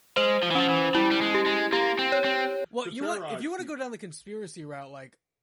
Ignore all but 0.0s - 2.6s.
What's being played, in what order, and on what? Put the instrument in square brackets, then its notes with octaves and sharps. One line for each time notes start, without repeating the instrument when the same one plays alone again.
[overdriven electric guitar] G#3 [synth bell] C5
[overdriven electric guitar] F3
E3
[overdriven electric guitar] F3 [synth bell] C#4
[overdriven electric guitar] E3
[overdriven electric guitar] G3 [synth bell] E4
[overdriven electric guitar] G3
G#3
[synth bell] G4
[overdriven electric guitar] G#3
[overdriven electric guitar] A#3 [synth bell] G4
[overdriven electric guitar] C4
[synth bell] C#5
[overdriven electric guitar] C4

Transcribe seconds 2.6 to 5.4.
Well, you want if you want to go down the conspiracy route, like